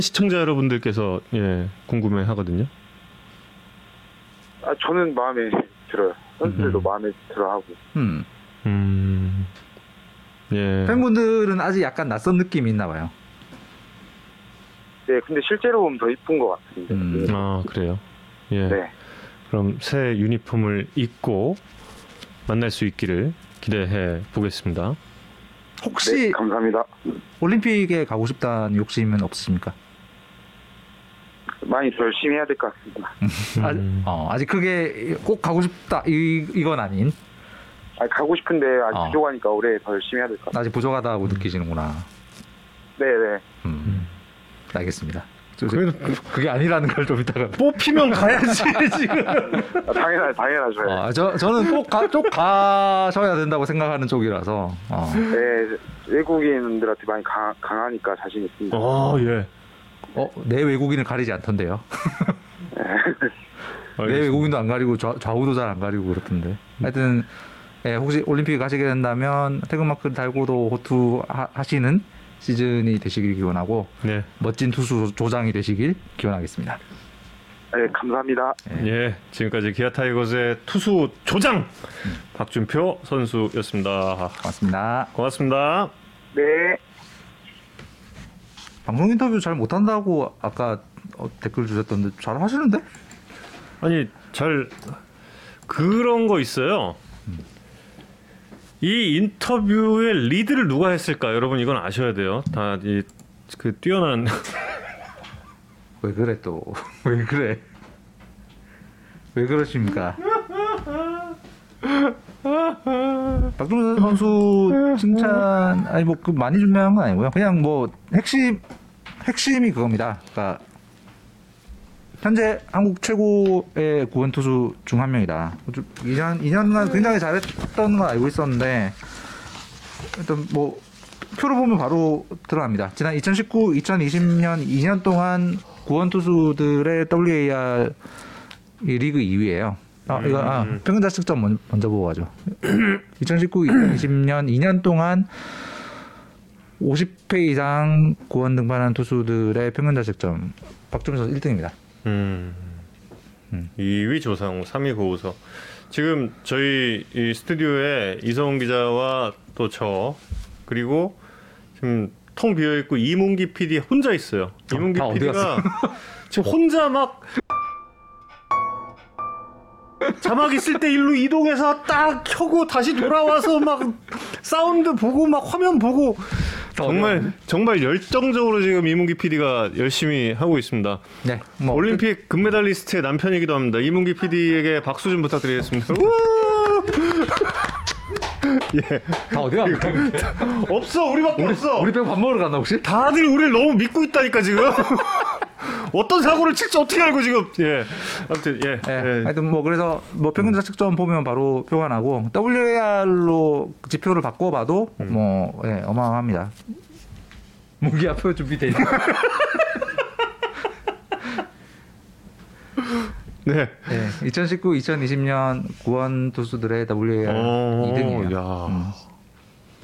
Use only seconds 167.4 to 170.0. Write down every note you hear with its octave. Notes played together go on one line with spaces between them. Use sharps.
D6
C#6
D6